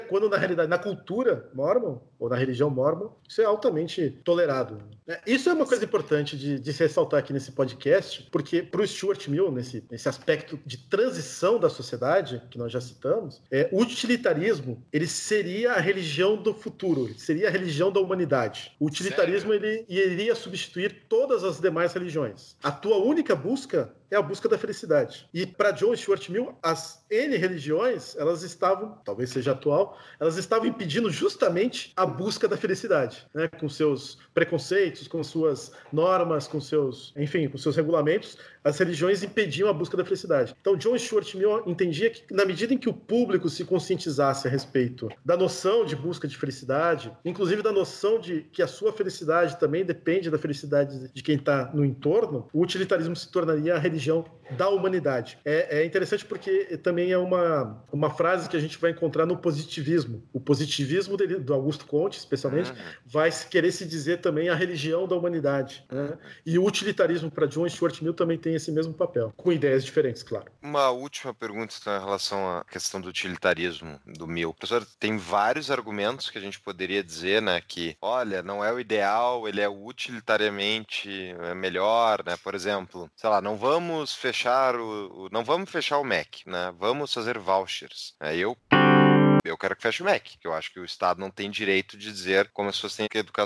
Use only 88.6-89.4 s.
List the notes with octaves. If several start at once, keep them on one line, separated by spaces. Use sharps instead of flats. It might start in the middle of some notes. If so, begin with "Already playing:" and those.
D3 G3 C4 F#4